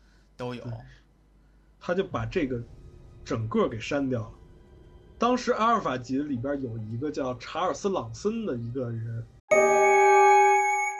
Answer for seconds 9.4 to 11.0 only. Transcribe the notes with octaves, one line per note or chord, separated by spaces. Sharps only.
G4 D#5 G#5 C#7